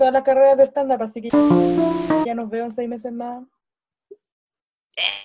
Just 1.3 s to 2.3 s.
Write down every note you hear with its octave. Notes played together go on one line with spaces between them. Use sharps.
D4
F3
E4
D#4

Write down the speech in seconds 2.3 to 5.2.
ya nos veo en seis meses más. Eh,